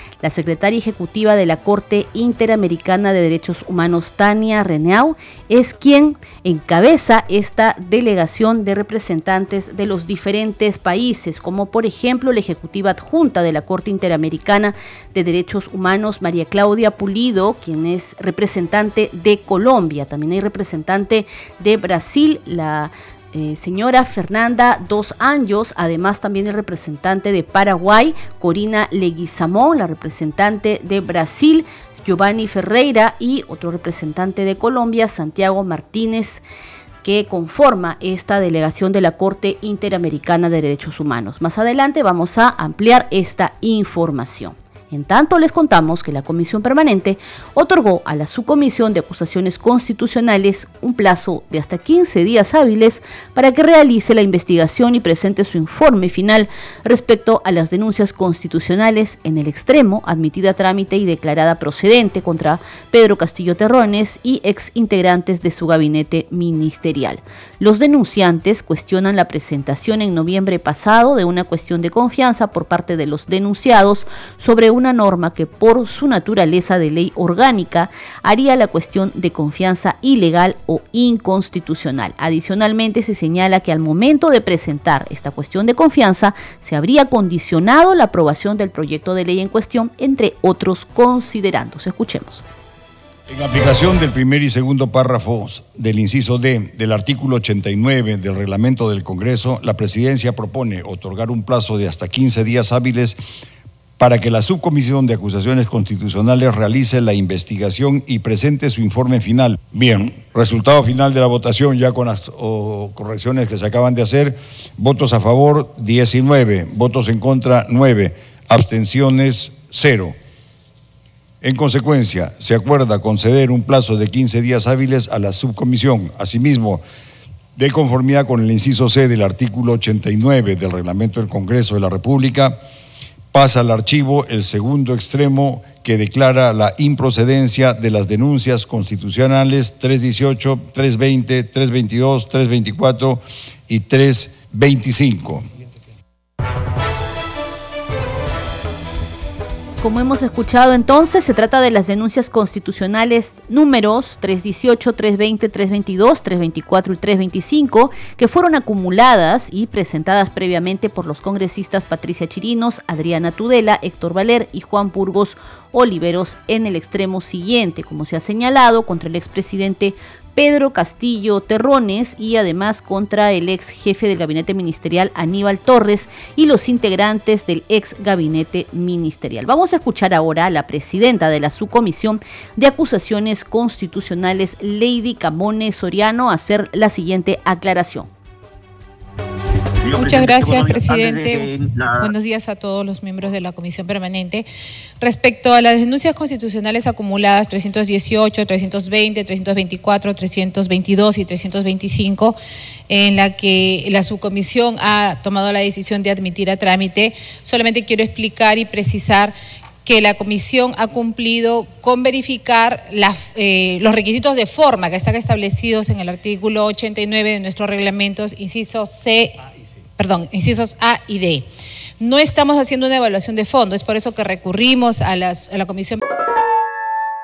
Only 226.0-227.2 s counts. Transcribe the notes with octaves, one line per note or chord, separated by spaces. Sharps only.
C#5
F5
E5
A#4
A5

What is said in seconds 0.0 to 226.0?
La secretaria ejecutiva de la Corte Interamericana de Derechos Humanos, Tania Reneau, es quien encabeza esta delegación de representantes de los diferentes países, como por ejemplo la ejecutiva adjunta de la Corte Interamericana de Derechos Humanos, María Claudia Pulido, quien es representante de Colombia. También hay representante de Brasil, la eh, señora Fernanda Dos Anjos, además también el representante de Paraguay, Corina Leguizamón, la representante de Brasil, Giovanni Ferreira y otro representante de Colombia, Santiago Martínez que conforma esta delegación de la Corte Interamericana de Derechos Humanos. Más adelante vamos a ampliar esta información. En tanto, les contamos que la Comisión Permanente otorgó a la Subcomisión de Acusaciones Constitucionales un plazo de hasta 15 días hábiles para que realice la investigación y presente su informe final respecto a las denuncias constitucionales en el extremo admitida a trámite y declarada procedente contra Pedro Castillo Terrones y ex integrantes de su gabinete ministerial. Los denunciantes cuestionan la presentación en noviembre pasado de una cuestión de confianza por parte de los denunciados sobre una norma que por su naturaleza de ley orgánica haría la cuestión de confianza ilegal o inconstitucional. Adicionalmente se señala que al momento de presentar esta cuestión de confianza se habría condicionado la aprobación del proyecto de ley en cuestión, entre otros considerandos. Escuchemos. En aplicación del primer y segundo párrafos del inciso D del artículo 89 del reglamento del Congreso, la Presidencia propone otorgar un plazo de hasta 15 días hábiles para que la Subcomisión de Acusaciones Constitucionales realice la investigación y presente su informe final. Bien, resultado final de la votación ya con las correcciones que se acaban de hacer. Votos a favor 19, votos en contra 9, abstenciones 0. En consecuencia, se acuerda conceder un plazo de 15 días hábiles a la subcomisión. Asimismo, de conformidad con el inciso C del artículo 89 del reglamento del Congreso de la República, pasa al archivo el segundo extremo que declara la improcedencia de las denuncias constitucionales 318, 320, 322, 324 y 325. Como hemos escuchado entonces, se trata de las denuncias constitucionales números 318, 320, 322, 324 y 325, que fueron acumuladas y presentadas previamente por los congresistas Patricia Chirinos, Adriana Tudela, Héctor Valer y Juan Burgos Oliveros en el extremo siguiente, como se ha señalado, contra el expresidente Pedro Castillo Terrones y además contra el ex jefe del gabinete ministerial Aníbal Torres y los integrantes del ex gabinete ministerial. Vamos a escuchar ahora a la presidenta de la subcomisión de acusaciones constitucionales, Lady Camone Soriano, hacer la siguiente aclaración. Muchas gracias, presidente. Buenos días a todos los miembros de la Comisión Permanente. Respecto a las denuncias constitucionales acumuladas 318, 320, 324, 322 y 325, en la que la subcomisión ha tomado la decisión de admitir a trámite, solamente quiero explicar y precisar que la comisión ha cumplido con verificar eh, los requisitos de forma que están establecidos en el artículo 89 de nuestros reglamentos, inciso C perdón, incisos A y D. No estamos haciendo una evaluación de fondo, es por eso que recurrimos a, la comisión